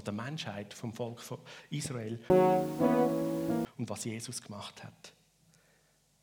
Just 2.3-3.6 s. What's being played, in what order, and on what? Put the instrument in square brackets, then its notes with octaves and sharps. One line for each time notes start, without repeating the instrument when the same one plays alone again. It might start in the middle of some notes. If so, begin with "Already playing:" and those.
Already playing: [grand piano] D#3 A#3 C#4 G#4 [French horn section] F#3
[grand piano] E3 A#3 C#4 E4 [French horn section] B3
[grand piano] E3 A#3